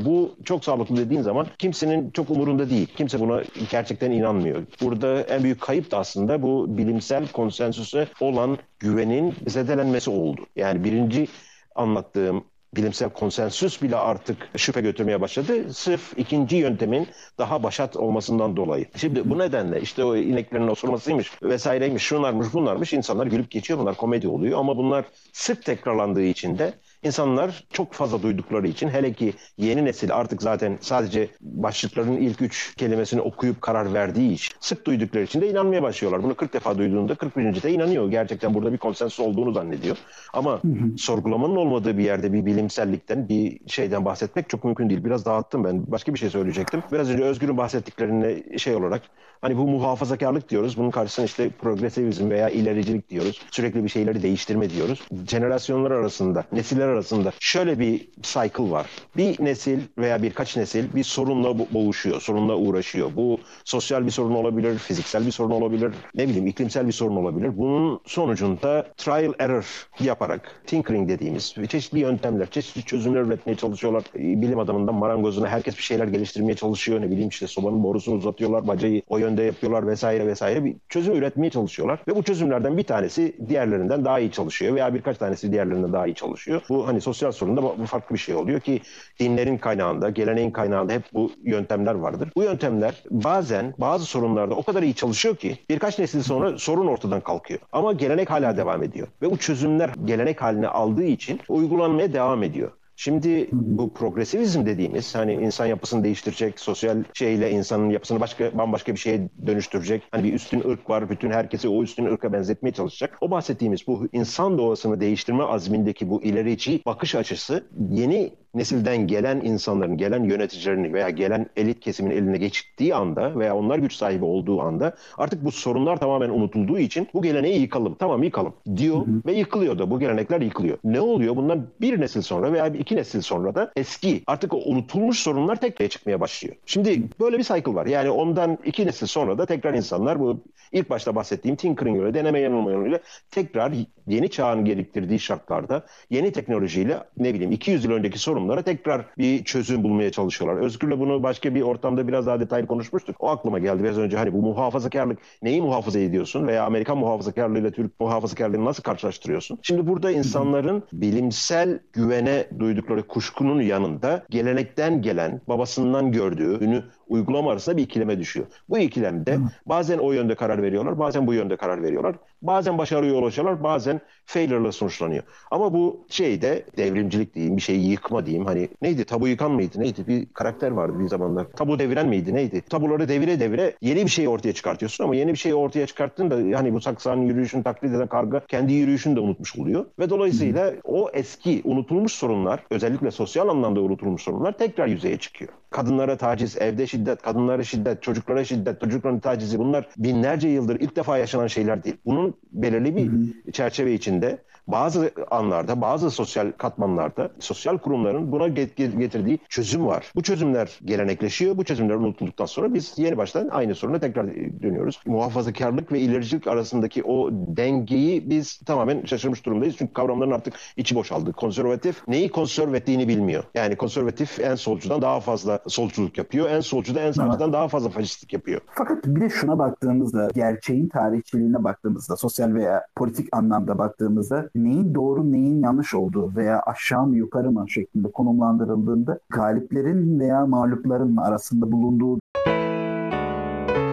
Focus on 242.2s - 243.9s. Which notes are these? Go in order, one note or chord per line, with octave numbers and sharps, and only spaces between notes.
C#5
E3 A3 E4 B4
D2 D3 G#3 D4 F#4
B4
C#3 A4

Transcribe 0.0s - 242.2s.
Bu çok sağlıklı dediğin zaman kimsenin çok umurunda değil. Kimse buna gerçekten inanmıyor. Burada en büyük kayıp da aslında bu bilimsel konsensüse olan güvenin zedelenmesi oldu. Yani birinci anlattığım bilimsel konsensüs bile artık şüphe götürmeye başladı. Sırf ikinci yöntemin daha başat olmasından dolayı. Şimdi bu nedenle işte o ineklerin osurmasıymış vesaireymiş şunlarmış bunlarmış insanlar gülüp geçiyor bunlar komedi oluyor ama bunlar sırf tekrarlandığı için de İnsanlar çok fazla duydukları için hele ki yeni nesil artık zaten sadece başlıkların ilk üç kelimesini okuyup karar verdiği iş sık duydukları için de inanmaya başlıyorlar. Bunu 40 defa duyduğunda 41. de inanıyor. Gerçekten burada bir konsensus olduğunu zannediyor. Ama hı hı. sorgulamanın olmadığı bir yerde bir bilimsellikten bir şeyden bahsetmek çok mümkün değil. Biraz dağıttım ben. Başka bir şey söyleyecektim. Biraz önce Özgür'ün bahsettiklerine şey olarak hani bu muhafazakarlık diyoruz. Bunun karşısına işte progresivizm veya ilericilik diyoruz. Sürekli bir şeyleri değiştirme diyoruz. Jenerasyonlar arasında, nesiller arasında şöyle bir cycle var. Bir nesil veya birkaç nesil bir sorunla boğuşuyor, sorunla uğraşıyor. Bu sosyal bir sorun olabilir, fiziksel bir sorun olabilir, ne bileyim iklimsel bir sorun olabilir. Bunun sonucunda trial error yaparak tinkering dediğimiz çeşitli yöntemler, çeşitli çözümler üretmeye çalışıyorlar. Bilim adamından marangozuna herkes bir şeyler geliştirmeye çalışıyor. Ne bileyim işte sobanın borusunu uzatıyorlar, bacayı o yönde yapıyorlar vesaire vesaire. Bir çözüm üretmeye çalışıyorlar. Ve bu çözümlerden bir tanesi diğerlerinden daha iyi çalışıyor veya birkaç tanesi diğerlerinden daha iyi çalışıyor. Bu hani sosyal sorunda bu farklı bir şey oluyor ki dinlerin kaynağında, geleneğin kaynağında hep bu yöntemler vardır. Bu yöntemler bazen bazı sorunlarda o kadar iyi çalışıyor ki birkaç nesil sonra sorun ortadan kalkıyor. Ama gelenek hala devam ediyor. Ve bu çözümler gelenek haline aldığı için uygulanmaya devam ediyor. Şimdi bu progresivizm dediğimiz hani insan yapısını değiştirecek, sosyal şeyle insanın yapısını başka bambaşka bir şeye dönüştürecek. Hani bir üstün ırk var, bütün herkesi o üstün ırka benzetmeye çalışacak. O bahsettiğimiz bu insan doğasını değiştirme azmindeki bu ilerici bakış açısı yeni nesilden gelen insanların, gelen yöneticilerin veya gelen elit kesimin eline geçtiği anda veya onlar güç sahibi olduğu anda artık bu sorunlar tamamen unutulduğu için bu geleneği yıkalım. Tamam yıkalım diyor hı hı. ve yıkılıyor da bu gelenekler yıkılıyor. Ne oluyor? Bundan bir nesil sonra veya iki nesil sonra da eski artık o unutulmuş sorunlar tekrar çıkmaya başlıyor. Şimdi böyle bir cycle var. Yani ondan iki nesil sonra da tekrar insanlar bu ilk başta bahsettiğim tinkering yolu, deneme yanılma yoluyla tekrar yeni çağın gerektirdiği şartlarda yeni teknolojiyle ne bileyim 200 yıl önceki sorun sorunlara tekrar bir çözüm bulmaya çalışıyorlar. Özgür'le bunu başka bir ortamda biraz daha detaylı konuşmuştuk. O aklıma geldi biraz önce hani bu muhafazakarlık neyi muhafaza ediyorsun veya Amerikan muhafazakarlığıyla Türk muhafazakarlığını nasıl karşılaştırıyorsun? Şimdi burada insanların bilimsel güvene duydukları kuşkunun yanında gelenekten gelen, babasından gördüğü, ünü uygulama arasında bir ikileme düşüyor. Bu ikilemde bazen o yönde karar veriyorlar, bazen bu yönde karar veriyorlar. Bazen başarıya ulaşıyorlar, bazen failure'la sonuçlanıyor. Ama bu şeyde devrimcilik diyeyim, bir şeyi yıkma diyeyim. Hani neydi? Tabu yıkan mıydı? Neydi? Bir karakter vardı bir zamanlar. Tabu deviren miydi? Neydi? Tabuları devire devire yeni bir şey ortaya çıkartıyorsun ama yeni bir şeyi ortaya çıkarttın da hani bu saksanın yürüyüşünü taklit eden karga kendi yürüyüşünü de unutmuş oluyor. Ve dolayısıyla o eski unutulmuş sorunlar, özellikle sosyal anlamda unutulmuş sorunlar tekrar yüzeye çıkıyor. Kadınlara taciz, evde şiddet, kadınlara şiddet, çocuklara şiddet, çocukların tacizi bunlar binlerce yıldır ilk defa yaşanan şeyler değil. Bunun belirli bir çerçeve içinde bazı anlarda, bazı sosyal katmanlarda sosyal kurumların buna getirdiği çözüm var. Bu çözümler gelenekleşiyor. Bu çözümler unutulduktan sonra biz yeni baştan aynı soruna tekrar dönüyoruz. Muhafazakarlık ve ilericilik arasındaki o dengeyi biz tamamen şaşırmış durumdayız. Çünkü kavramların artık içi boşaldı. Konservatif neyi konserve ettiğini bilmiyor. Yani konservatif en solcudan daha fazla solculuk yapıyor. En solcu da en sağcıdan daha fazla faşistlik yapıyor. Fakat bir de şuna baktığımızda, gerçeğin tarihçiliğine baktığımızda, sosyal veya politik anlamda baktığımızda neyin doğru neyin yanlış olduğu veya aşağı mı yukarı mı şeklinde konumlandırıldığında galiplerin veya mağlupların arasında bulunduğu